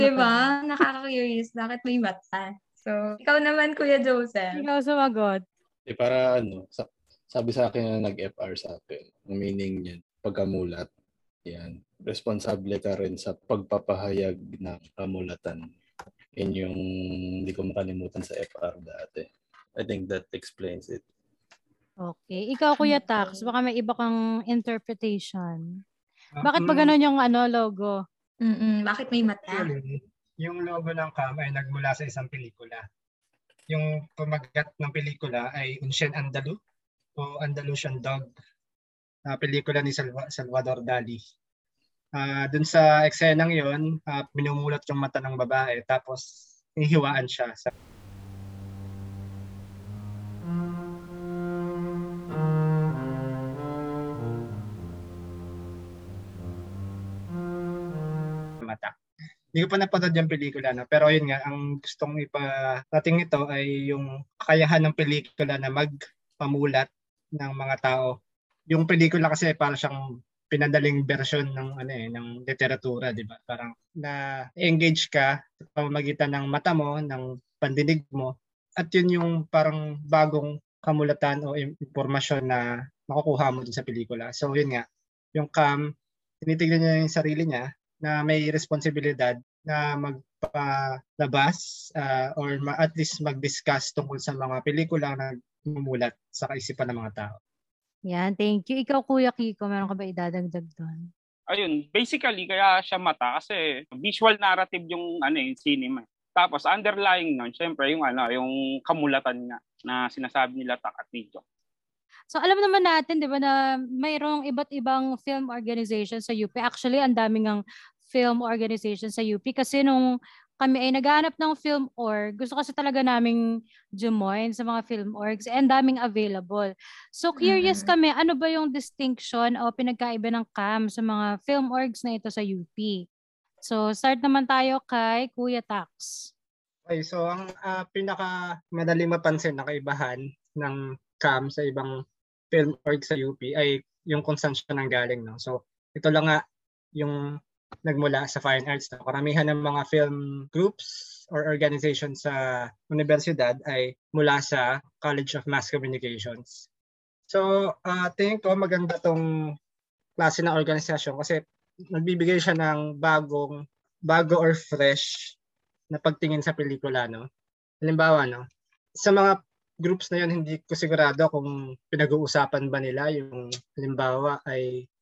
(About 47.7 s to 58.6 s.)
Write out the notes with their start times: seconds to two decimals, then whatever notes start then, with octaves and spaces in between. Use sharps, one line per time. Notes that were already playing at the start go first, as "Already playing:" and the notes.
47.93 G2
49.81 G#2
50.44 F3
51.05 F3
52.30 D#3
52.93 C3
53.56 D3
54.17 A#2
54.48 G#2
54.80 F2
56.04 G2
56.36 F2
56.68 G2
57.29 F3
57.92 D#3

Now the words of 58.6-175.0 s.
mata. Hindi ko pa napanood yung pelikula na, pero yun nga, ang gustong iparating nito ay yung kakayahan ng pelikula na magpamulat ng mga tao. Yung pelikula kasi para siyang pinadaling version ng ano eh ng literatura, 'di ba? Parang na engage ka sa pamamagitan ng mata mo, ng pandinig mo at yun yung parang bagong kamulatan o im- impormasyon na makukuha mo dun sa pelikula. So yun nga, yung cam tinitignan niya yung sarili niya na may responsibilidad na magpalabas ah, or ma- at least mag-discuss tungkol sa mga pelikula na mumulat sa kaisipan ng mga tao. Yan, thank you. Ikaw, Kuya Kiko, meron ka ba idadagdag doon? Ayun, basically kaya siya mata kasi visual narrative yung ano yung cinema. Tapos underlying nun, syempre yung ano, yung kamulatan nga na sinasabi nila Tak at Nijo. So alam naman natin, 'di ba, na mayroong iba't ibang film organization sa UP. Actually, ang daming ang film organization sa UP kasi nung kami ay naghahanap ng film org, gusto kasi talaga naming jumoin sa mga film orgs and daming available. So curious Mm. kami, ano ba yung distinction o pinagkaiba ng CAM sa mga film orgs na ito sa UP? So start naman tayo kay Kuya Tax. Okay, so ang ah, pinaka madaling mapansin na kaibahan ng CAM sa ibang film org sa UP ay yung kung saan siya nanggaling. No? So ito lang nga yung nagmula sa fine arts. No? Karamihan ng mga film groups or organizations sa universidad ay mula sa College of Mass Communications. So ah, tingin ko maganda tong klase ng organisasyon kasi nagbibigay siya ng bagong bago or fresh na pagtingin sa pelikula, no? Halimbawa, no? Sa mga groups na yun, hindi ko sigurado kung pinag-uusapan ba nila yung halimbawa ay